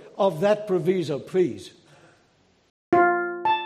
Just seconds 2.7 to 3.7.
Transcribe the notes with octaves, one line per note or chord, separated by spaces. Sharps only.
F4
A5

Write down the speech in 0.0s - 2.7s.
of that proviso, please.